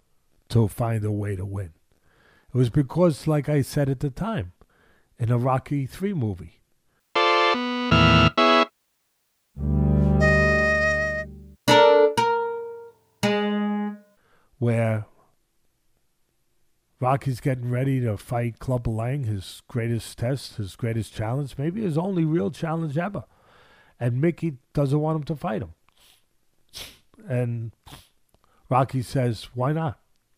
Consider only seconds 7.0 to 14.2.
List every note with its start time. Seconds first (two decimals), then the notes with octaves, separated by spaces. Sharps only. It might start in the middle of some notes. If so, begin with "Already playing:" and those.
7.16 F4 A4 C5 D5
7.54 B3
7.91 D#2 A2 E3 B3 E5 F6
8.38 B3 E4 G#4 C#5 E5
9.60 D2 G3
10.20 D#5
11.68 D4 A4 A#4
12.17 A#4
13.23 G#3